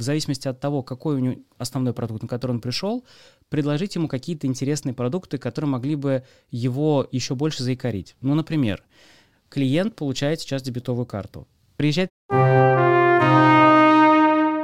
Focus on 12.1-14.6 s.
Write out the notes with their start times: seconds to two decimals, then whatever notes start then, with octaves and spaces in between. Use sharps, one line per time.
12.31 C3 G4
12.76 F4
13.19 C3 D#4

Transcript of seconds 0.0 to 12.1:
зависимости от того, какой у него основной продукт, на который он пришел, предложить ему какие-то интересные продукты, которые могли бы его еще больше заикарить. Ну, например, клиент получает сейчас дебетовую карту приезжает